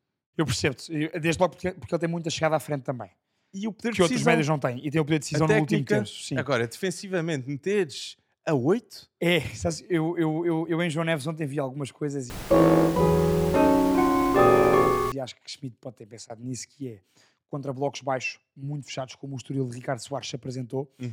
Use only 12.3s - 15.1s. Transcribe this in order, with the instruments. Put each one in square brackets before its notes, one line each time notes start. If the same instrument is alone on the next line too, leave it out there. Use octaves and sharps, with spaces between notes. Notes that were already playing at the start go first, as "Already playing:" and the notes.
[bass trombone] G#1 [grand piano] E3 [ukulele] C#5
[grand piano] E2 G#4 [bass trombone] F#3 [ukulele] B4
[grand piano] C#4 [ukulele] D#4 A4
[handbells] F4 F#5
[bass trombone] A1 [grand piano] B2 G#4 D#6 [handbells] G4 D5 G5
[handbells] G4 C#6